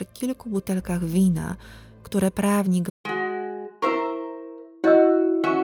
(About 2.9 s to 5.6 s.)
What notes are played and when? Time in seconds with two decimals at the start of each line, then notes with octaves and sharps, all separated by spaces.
3.05 G#3 F#4
3.82 E4 A#4 C5 E5 C#6
4.84 E4 F#4 C#5 D#5 E6
5.44 C#4 F#4 E5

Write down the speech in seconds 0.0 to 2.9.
kilku butelkach wina, które prawnik